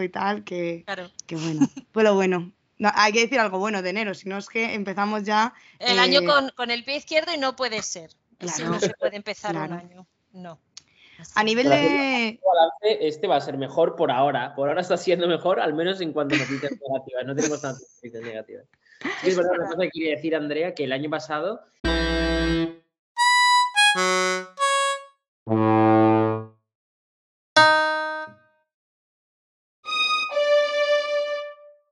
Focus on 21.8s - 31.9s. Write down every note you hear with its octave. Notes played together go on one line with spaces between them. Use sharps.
A#1 E4 B4 G6 A#6
B5
G#5
F#3
C#5
A2
D#4
D#6
D5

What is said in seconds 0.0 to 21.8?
y tal, que, claro. que bueno, fue lo bueno. No, hay que decir algo bueno de enero, si no es que empezamos ya. El eh... año con, con, el pie izquierdo y no puede ser. Claro. Así no se puede empezar claro. un año. No. Así. A nivel de. Este va a ser mejor por ahora. Por ahora está siendo mejor, al menos en cuanto a noticias negativas. No tenemos tantas noticias negativas. Sí, es verdad, una cosa que quería decir, Andrea, que el año pasado